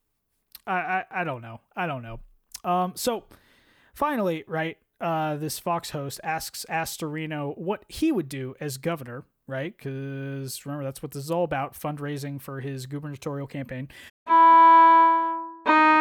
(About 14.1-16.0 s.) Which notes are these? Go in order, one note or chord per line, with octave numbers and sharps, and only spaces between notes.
E4
D#4